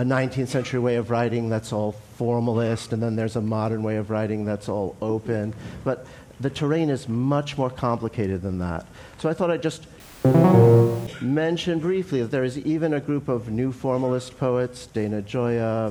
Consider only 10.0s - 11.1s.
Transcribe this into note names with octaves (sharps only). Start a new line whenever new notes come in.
C3
E3
F#3
A#2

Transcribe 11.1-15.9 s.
mention briefly that there is even a group of new formalist poets, Dana Gioia,